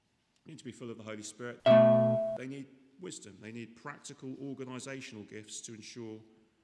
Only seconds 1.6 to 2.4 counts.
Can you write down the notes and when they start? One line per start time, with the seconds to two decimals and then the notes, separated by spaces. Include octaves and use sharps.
1.66 B2 A3 E5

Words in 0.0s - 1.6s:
They need to be full of the Holy Spirit.